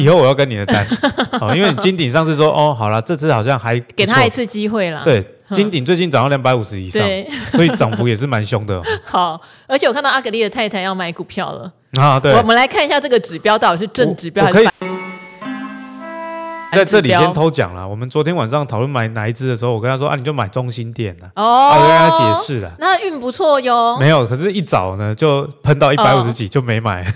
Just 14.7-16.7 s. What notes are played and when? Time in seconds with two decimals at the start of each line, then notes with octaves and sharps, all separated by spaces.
14.81 F#3 A5 C#7
15.41 G#3 C4
16.00 E4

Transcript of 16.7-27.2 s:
我可以在这里先偷讲了。我们昨天晚上讨论买哪一只的时候，我跟他说啊，你就买中心店了。哦，我跟他解释了。那运不错哟。没有，可是一早呢就喷到一百五十几，就没买。